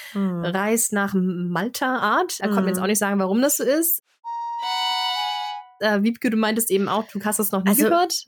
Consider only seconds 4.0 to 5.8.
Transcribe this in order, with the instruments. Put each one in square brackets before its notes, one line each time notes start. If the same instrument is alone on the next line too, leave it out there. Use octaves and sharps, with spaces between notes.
[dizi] A#5
[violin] F#5 B5
[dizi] G#5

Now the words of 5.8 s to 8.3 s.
Äh, Wiebke, du meintest eben auch, du hast das noch nie also, gehört.